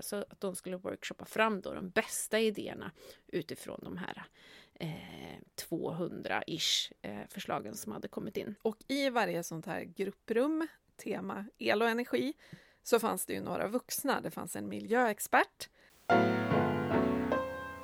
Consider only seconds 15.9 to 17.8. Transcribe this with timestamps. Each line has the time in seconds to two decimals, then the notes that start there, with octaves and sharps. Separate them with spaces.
16.10 A2 F#3 B3 F5
16.50 G2 D3 F3 G#3 B3
16.91 E2 B2 F#3 A3 C#4 E5
17.32 C5